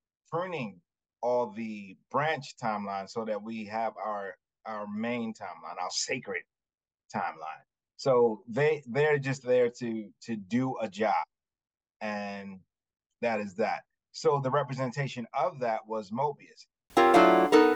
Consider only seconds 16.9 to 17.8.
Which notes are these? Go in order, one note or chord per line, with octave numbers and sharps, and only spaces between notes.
C4 F4 G4 A#4 C#5
F#3 A3 D4 E4 F4 C#5
B3 D#4 A4 A#4